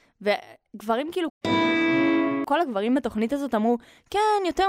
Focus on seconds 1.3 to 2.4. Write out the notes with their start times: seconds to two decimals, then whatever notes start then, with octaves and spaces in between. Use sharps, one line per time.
1.45 A3 B3 D4 E4
1.84 C#3 C#4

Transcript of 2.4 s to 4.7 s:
כל הגברים בתוכנית הזאת אמרו, כן, יותר